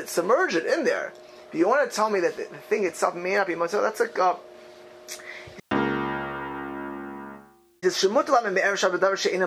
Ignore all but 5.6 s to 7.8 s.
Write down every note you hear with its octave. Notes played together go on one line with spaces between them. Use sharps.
C#2 G#3 A#3